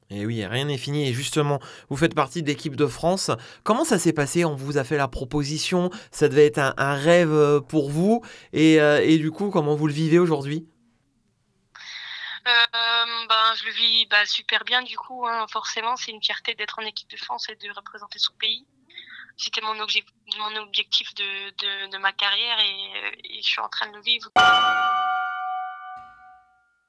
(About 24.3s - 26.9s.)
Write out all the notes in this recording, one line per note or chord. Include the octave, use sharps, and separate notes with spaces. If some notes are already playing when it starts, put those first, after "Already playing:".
F#5 D6 F6 F#7